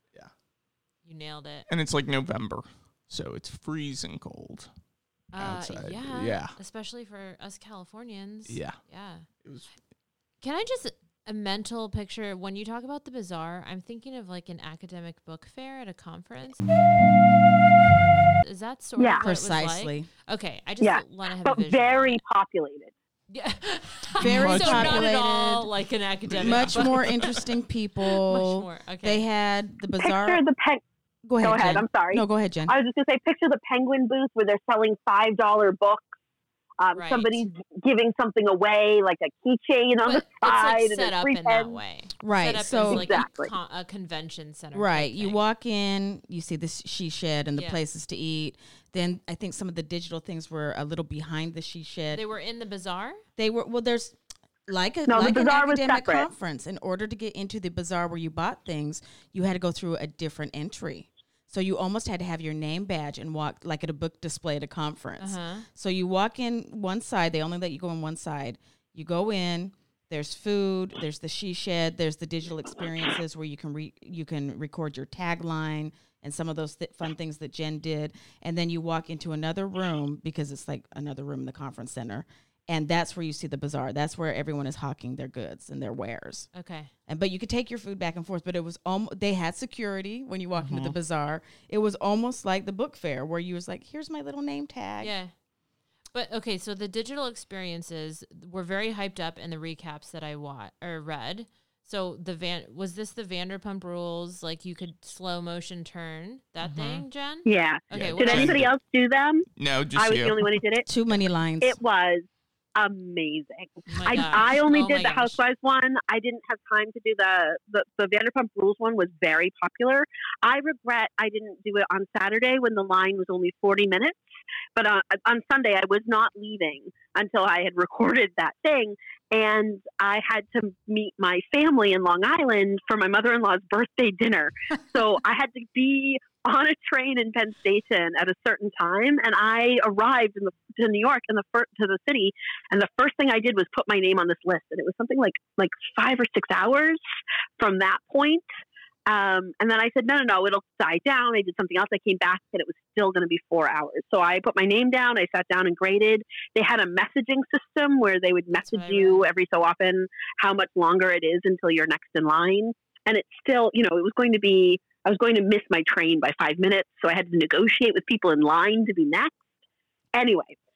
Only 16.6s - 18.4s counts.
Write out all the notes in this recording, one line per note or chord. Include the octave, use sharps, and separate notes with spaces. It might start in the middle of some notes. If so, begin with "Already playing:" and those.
Already playing: A#2 G3 D4
E5
F5
A#2 G3 A#3 D4
G2 D3 F3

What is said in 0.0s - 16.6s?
Yeah. You nailed it. and it's like November, so it's freezing cold. Uh, outside. yeah. Yeah. Especially for us Californians. Yeah. Yeah. It was Can I just a mental picture when you talk about the bazaar? I'm thinking of like an academic book fair at a conference.